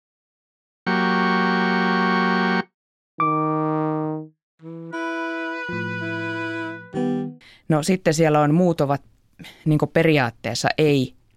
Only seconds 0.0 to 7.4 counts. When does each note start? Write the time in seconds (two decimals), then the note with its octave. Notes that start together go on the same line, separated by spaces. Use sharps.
0.87 F#3 A#3 G4 C#6
3.20 D#3 D6
4.62 E3
4.93 E4 B4
5.69 A2 F3
6.02 E4
6.94 D#3 G3 B3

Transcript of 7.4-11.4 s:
No sitten siellä on muut ovat niin periaatteessa ei